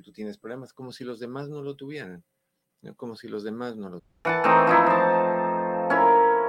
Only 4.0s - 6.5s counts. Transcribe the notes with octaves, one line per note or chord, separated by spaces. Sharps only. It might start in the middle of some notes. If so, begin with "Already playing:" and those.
E3 F#5 A5
E3 A3 C4 D#4
F3 D#4 E4
F3 A5
C#4 E4 A#4